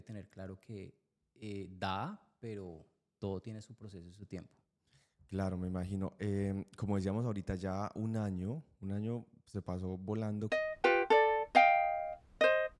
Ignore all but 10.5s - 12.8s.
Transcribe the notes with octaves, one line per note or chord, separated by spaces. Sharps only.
D#5
F4 G4 B4 G5
A4 D5
D#5 F5 G5
C5 D#5